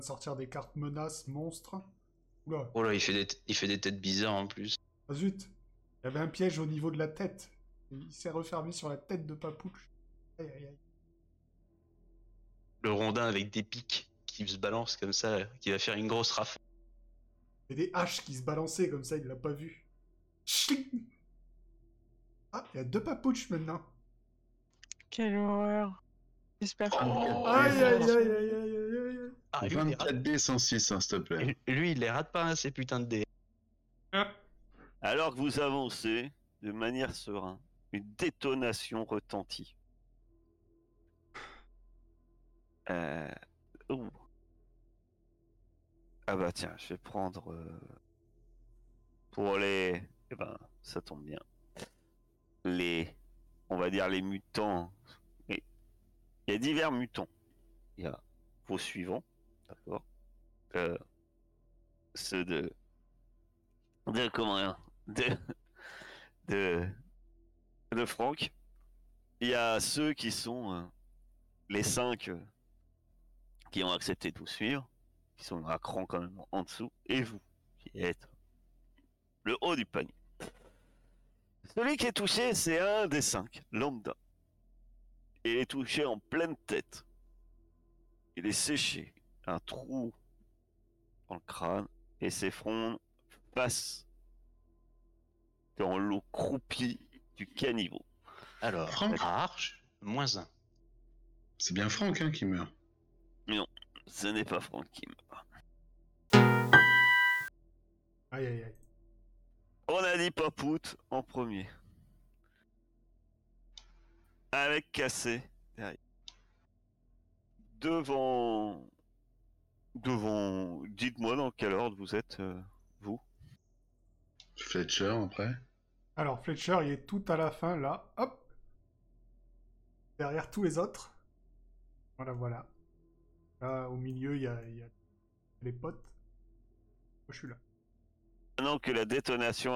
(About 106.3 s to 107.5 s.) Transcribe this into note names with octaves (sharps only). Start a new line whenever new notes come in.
B2 G#3 A#4
B5 G6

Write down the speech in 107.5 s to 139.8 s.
Aïe aïe aïe. On a dit Papout en premier. Avec Cassé derrière. Devant. Devant. Dites-moi dans quel ordre vous êtes, euh, vous. Fletcher après. Alors, Fletcher, il est tout à la fin, là. Hop Derrière tous les autres. Voilà, voilà. Là, au milieu, il y a, il y a les potes. Moi, je suis là. Maintenant que la détonation